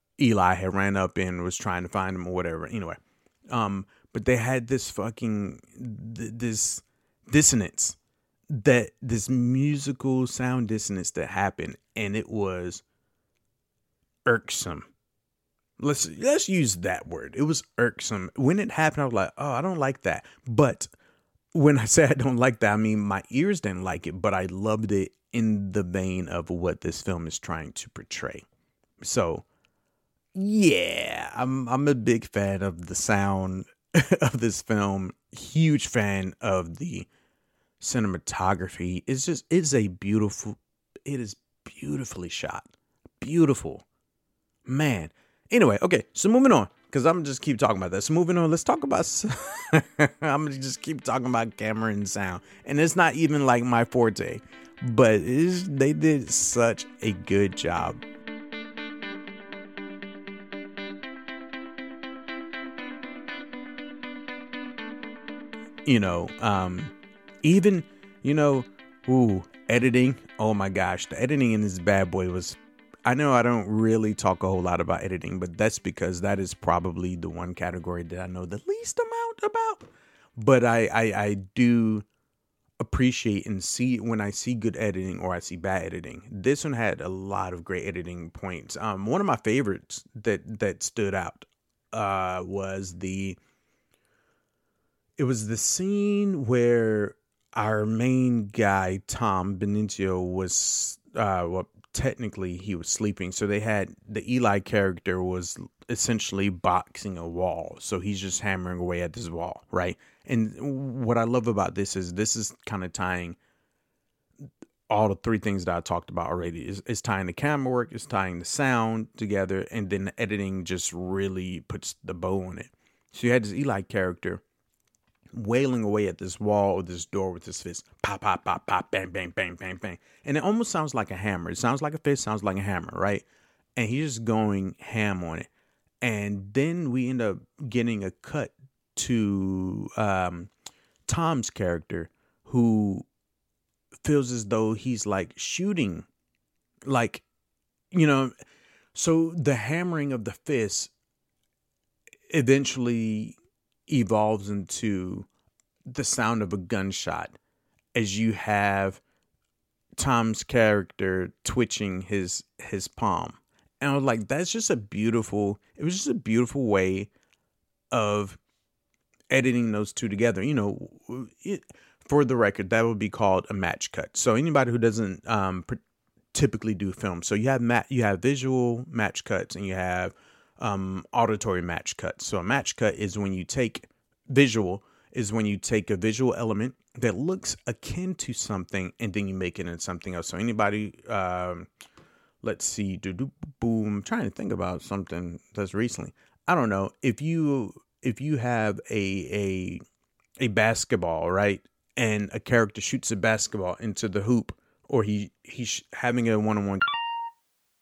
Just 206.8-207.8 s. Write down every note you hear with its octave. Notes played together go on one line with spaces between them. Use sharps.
F6
D6
A#5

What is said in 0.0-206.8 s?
Eli had ran up and was trying to find him or whatever. Anyway, um, but they had this fucking th- this dissonance that this musical sound dissonance that happened, and it was irksome let's let's use that word. It was irksome. When it happened, I was like, oh, I don't like that. But when I say I don't like that, I mean my ears didn't like it, but I loved it in the vein of what this film is trying to portray. So yeah, I'm I'm a big fan of the sound of this film. Huge fan of the cinematography. It's just it's a beautiful it is beautifully shot. Beautiful. Man, Anyway, okay, so moving on, because I'm just keep talking about this. Moving on, let's talk about. I'm gonna just keep talking about camera and sound, and it's not even like my forte, but they did such a good job. You know, um, even you know, ooh, editing. Oh my gosh, the editing in this bad boy was I know I don't really talk a whole lot about editing, but that's because that is probably the one category that I know the least amount about. But I, I, I do appreciate and see when I see good editing or I see bad editing. This one had a lot of great editing points. Um, one of my favorites that that stood out uh, was the it was the scene where our main guy Tom Benicio was uh, what technically he was sleeping. So they had the Eli character was essentially boxing a wall. So he's just hammering away at this wall, right? And what I love about this is this is kind of tying all the three things that I talked about already. Is it's tying the camera work, it's tying the sound together, and then the editing just really puts the bow on it. So you had this Eli character wailing away at this wall or this door with his fist. Pop, pop, pop, pop, bang, bang, bang, bang, bang. And it almost sounds like a hammer. It sounds like a fist, sounds like a hammer, right? And he's just going ham on it. And then we end up getting a cut to um, Tom's character who feels as though he's like shooting, like, you know, so the hammering of the fist eventually evolves into the sound of a gunshot as you have Tom's character twitching his his palm. And I was like, that's just a beautiful it was just a beautiful way of editing those two together. You know, it, for the record, that would be called a match cut. So anybody who doesn't um, typically do film, so you have mat, you have visual match cuts and you have um, auditory match cuts. So a match cut is when you take visual is when you take a visual element that looks akin to something and then you make it into something else. So anybody, um, let's see, boom. Trying to think about something that's recently. I don't know if you if you have a a a basketball right and a character shoots a basketball into the hoop or he he's having a one-on-one